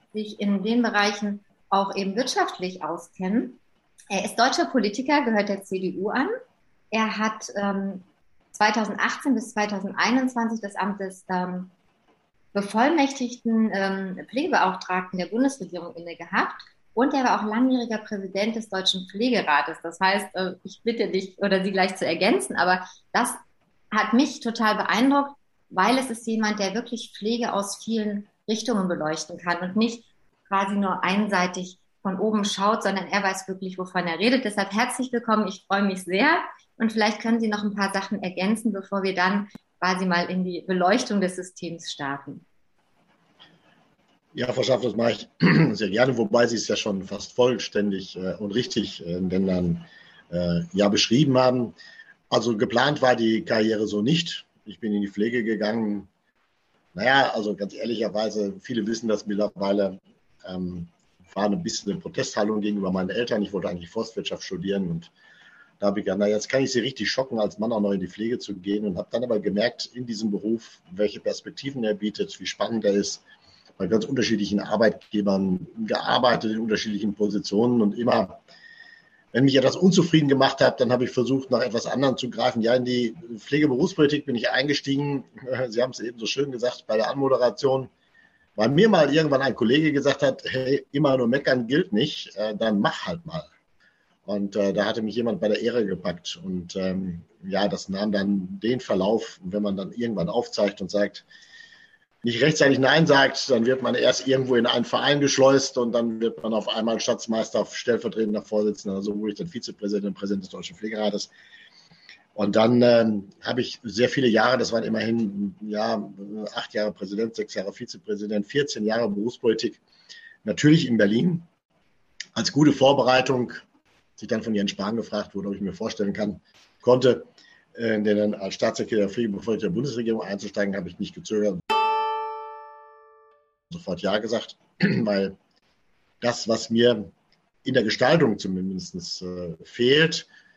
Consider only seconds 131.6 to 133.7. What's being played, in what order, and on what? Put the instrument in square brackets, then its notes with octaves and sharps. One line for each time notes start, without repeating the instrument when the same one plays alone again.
[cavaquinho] A4 D5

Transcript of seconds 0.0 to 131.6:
sich in den Bereichen auch eben wirtschaftlich auskennen. Er ist deutscher Politiker, gehört der CDU an. Er hat ähm, 2018 bis 2021 das Amt des ähm, bevollmächtigten ähm, Pflegebeauftragten der Bundesregierung inne gehabt. Und er war auch langjähriger Präsident des Deutschen Pflegerates. Das heißt, äh, ich bitte dich oder Sie gleich zu ergänzen, aber das hat mich total beeindruckt, weil es ist jemand, der wirklich Pflege aus vielen Richtungen beleuchten kann und nicht quasi nur einseitig von oben schaut, sondern er weiß wirklich, wovon er redet. Deshalb herzlich willkommen. Ich freue mich sehr. Und vielleicht können Sie noch ein paar Sachen ergänzen, bevor wir dann quasi mal in die Beleuchtung des Systems starten. Ja, Frau Schaff, das mache ich sehr gerne, wobei Sie es ja schon fast vollständig äh, und richtig äh, denn dann äh, ja beschrieben haben. Also geplant war die Karriere so nicht. Ich bin in die Pflege gegangen. Naja, also ganz ehrlicherweise, viele wissen das mittlerweile, ähm, war ein bisschen eine Protesthaltung gegenüber meinen Eltern. Ich wollte eigentlich Forstwirtschaft studieren und da habe ich gedacht, na, jetzt kann ich sie richtig schocken, als Mann auch noch in die Pflege zu gehen und habe dann aber gemerkt in diesem Beruf, welche Perspektiven er bietet, wie spannend er ist, bei ganz unterschiedlichen Arbeitgebern gearbeitet, in unterschiedlichen Positionen und immer, wenn mich etwas unzufrieden gemacht hat, dann habe ich versucht, nach etwas anderem zu greifen. Ja, in die Pflegeberufspolitik bin ich eingestiegen. Sie haben es eben so schön gesagt bei der Anmoderation. Weil mir mal irgendwann ein Kollege gesagt hat, hey, immer nur meckern gilt nicht, äh, dann mach halt mal. Und äh, da hatte mich jemand bei der Ehre gepackt. Und ähm, ja, das nahm dann den Verlauf. Und wenn man dann irgendwann aufzeigt und sagt, nicht rechtzeitig Nein sagt, dann wird man erst irgendwo in einen Verein geschleust und dann wird man auf einmal Staatsmeister, stellvertretender Vorsitzender, so wurde ich dann Vizepräsident Präsident des Deutschen Pflegerates. Und dann ähm, habe ich sehr viele Jahre, das waren immerhin ja, acht Jahre Präsident, sechs Jahre Vizepräsident, 14 Jahre Berufspolitik, natürlich in Berlin. Als gute Vorbereitung als ich dann von Jens Spahn gefragt wurde, ob ich mir vorstellen kann, konnte, äh, denn dann als Staatssekretär der Pflegebevollmächtigten der Bundesregierung einzusteigen, habe ich nicht gezögert und